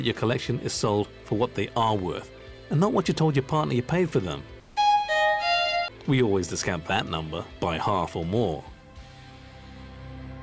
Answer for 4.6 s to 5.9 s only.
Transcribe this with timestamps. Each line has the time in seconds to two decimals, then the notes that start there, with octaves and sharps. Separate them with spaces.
4.77 G#5
5.09 D#5
5.41 F5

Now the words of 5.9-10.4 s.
We always discount that number by half or more.